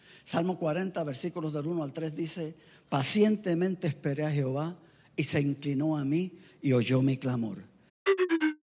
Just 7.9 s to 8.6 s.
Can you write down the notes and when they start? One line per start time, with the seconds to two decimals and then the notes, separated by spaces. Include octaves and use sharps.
8.07 G4
8.18 F#4
8.30 E4
8.41 D#4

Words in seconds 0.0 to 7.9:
Salmo 40, versículos del 1 al 3 dice, pacientemente esperé a Jehová y se inclinó a mí y oyó mi clamor.